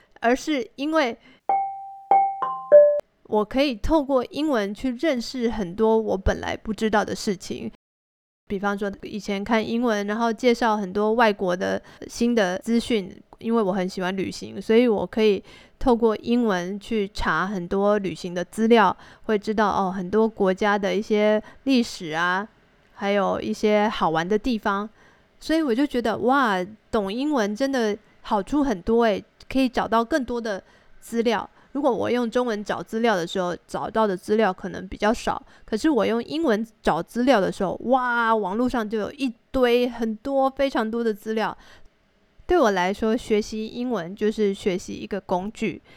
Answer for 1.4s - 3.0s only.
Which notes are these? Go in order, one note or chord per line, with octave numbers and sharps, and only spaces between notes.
G5
G5
C6
D5